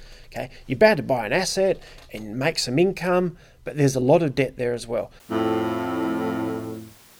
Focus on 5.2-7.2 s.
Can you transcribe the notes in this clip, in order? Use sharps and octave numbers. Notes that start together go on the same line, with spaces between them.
F2 A2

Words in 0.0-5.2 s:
Okay, you're about to buy an asset and make some income, but there's a lot of debt there as well.